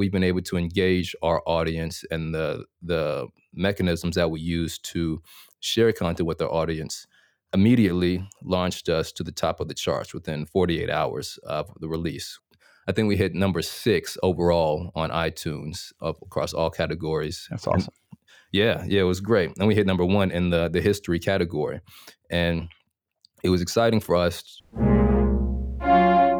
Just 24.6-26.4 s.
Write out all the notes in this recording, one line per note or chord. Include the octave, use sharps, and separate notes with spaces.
C2 A#2 G#3
F#3 C#4 F4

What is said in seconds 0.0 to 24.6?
we've been able to engage our audience and the the mechanisms that we use to share content with our audience immediately launched us to the top of the charts within 48 hours of the release. I think we hit number six overall on iTunes across all categories. That's awesome. And yeah, yeah, it was great. And we hit number one in the the history category, and it was exciting for us